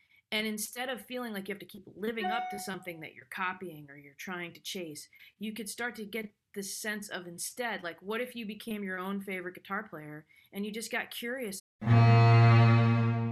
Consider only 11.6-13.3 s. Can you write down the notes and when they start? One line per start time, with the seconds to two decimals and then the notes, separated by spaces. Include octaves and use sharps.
11.84 A#2 A#3